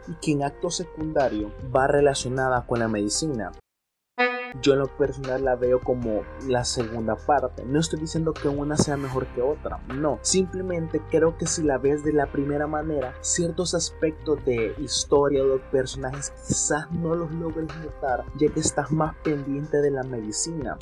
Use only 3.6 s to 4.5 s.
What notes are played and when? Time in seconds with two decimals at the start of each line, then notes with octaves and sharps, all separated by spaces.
4.19 B3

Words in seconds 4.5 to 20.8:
Yo en lo personal la veo como la segunda parte. No estoy diciendo que una sea mejor que otra. No. Simplemente creo que si la ves de la primera manera, ciertos aspectos de historia o de personajes quizás no los logres notar ya que estás más pendiente de la medicina.